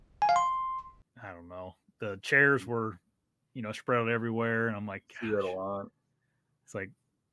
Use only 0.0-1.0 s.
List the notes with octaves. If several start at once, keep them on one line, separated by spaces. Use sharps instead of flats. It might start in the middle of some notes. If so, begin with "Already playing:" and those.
G#5
F5
C6